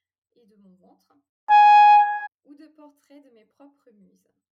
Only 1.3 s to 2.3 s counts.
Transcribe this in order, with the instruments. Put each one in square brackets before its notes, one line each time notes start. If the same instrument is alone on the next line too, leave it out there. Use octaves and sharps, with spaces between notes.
[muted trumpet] G#5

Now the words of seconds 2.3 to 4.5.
ou de portraits de mes propres muses,